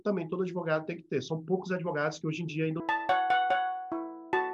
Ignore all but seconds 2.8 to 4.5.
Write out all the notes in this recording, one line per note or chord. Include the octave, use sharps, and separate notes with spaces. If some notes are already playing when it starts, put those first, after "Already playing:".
Already playing: E4
A5
C#5 F#5
F#5
C#5 F#5
E4
F#4 A5